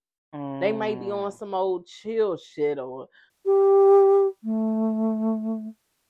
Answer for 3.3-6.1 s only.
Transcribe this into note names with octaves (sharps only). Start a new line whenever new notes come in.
G4
A3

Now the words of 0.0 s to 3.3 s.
They may be Mm. on some old chill shit or